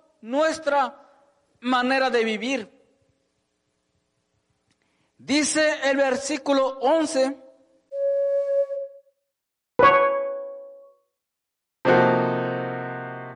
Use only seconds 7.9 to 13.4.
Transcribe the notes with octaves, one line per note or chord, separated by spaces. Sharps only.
C#5
B4 C#5
C3 F3 A#3 D#4 F#4 A4